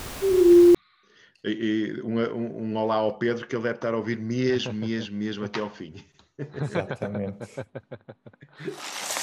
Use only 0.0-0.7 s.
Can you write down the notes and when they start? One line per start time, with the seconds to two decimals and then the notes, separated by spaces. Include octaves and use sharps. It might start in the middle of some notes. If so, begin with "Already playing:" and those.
0.21 G4
0.31 F#4
0.40 F4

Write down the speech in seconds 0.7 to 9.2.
E, um, um, um olá ao Pedro, que ele deve estar a ouvir mesmo, mesmo, mesmo até ao fim. Exatamente.